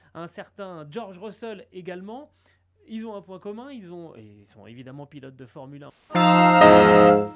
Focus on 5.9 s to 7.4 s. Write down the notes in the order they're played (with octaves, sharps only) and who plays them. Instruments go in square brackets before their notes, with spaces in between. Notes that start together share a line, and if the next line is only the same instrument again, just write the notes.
[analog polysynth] F3 F5 E6 [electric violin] D#4 A#5
[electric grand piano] E2 D#5 [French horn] G#2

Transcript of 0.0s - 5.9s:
un certain George Russell également. Ils ont un point commun, ils, ont, et ils sont évidemment pilotes de Formule 1